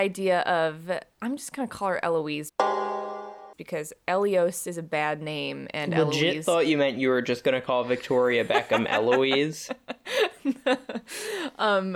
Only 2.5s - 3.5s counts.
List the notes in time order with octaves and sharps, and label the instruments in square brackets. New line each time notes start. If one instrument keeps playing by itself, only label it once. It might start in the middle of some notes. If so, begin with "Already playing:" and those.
[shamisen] G#3 G4